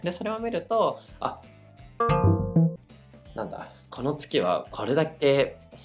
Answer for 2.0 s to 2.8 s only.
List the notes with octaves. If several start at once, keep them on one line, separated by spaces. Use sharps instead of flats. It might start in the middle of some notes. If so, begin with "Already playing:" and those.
Already playing: A#3
G1 F3
G2 E3
G1
E3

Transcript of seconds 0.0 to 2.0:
で、それを見ると、あ、